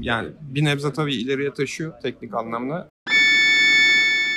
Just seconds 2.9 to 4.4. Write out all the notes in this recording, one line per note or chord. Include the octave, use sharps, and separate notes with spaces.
A6 C#7